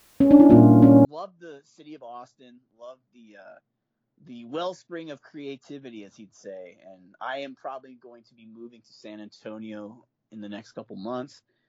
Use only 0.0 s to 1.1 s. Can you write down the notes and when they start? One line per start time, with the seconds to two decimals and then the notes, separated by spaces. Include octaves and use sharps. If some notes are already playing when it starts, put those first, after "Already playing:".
0.20 C#4
0.31 D4
0.40 E4
0.50 A#2 G3 A#3 F4
0.82 C#4